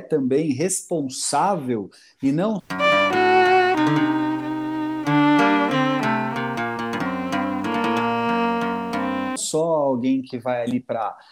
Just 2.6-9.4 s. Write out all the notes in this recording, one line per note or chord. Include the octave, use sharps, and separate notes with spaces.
F#2
D5
G2
A2 F#4
A#2
C3 D#4
D3
C3
D#4
D3 D4
G3 A#3
D3 C4
C3 A3
C3 A#3
A#2
A#2
G2
F#2 C4
G2
A2 A#3
G2
A2
A#2
F#2
F#2
G2 C4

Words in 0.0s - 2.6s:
também responsável e não